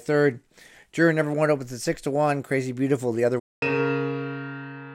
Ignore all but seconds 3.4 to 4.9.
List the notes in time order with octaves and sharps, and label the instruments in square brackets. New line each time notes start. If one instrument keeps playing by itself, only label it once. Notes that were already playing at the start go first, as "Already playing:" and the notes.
[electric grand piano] C#3 A#4 D#7 E7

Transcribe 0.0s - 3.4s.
3rd. Juror number one opens at six to one. Crazy Beautiful, the other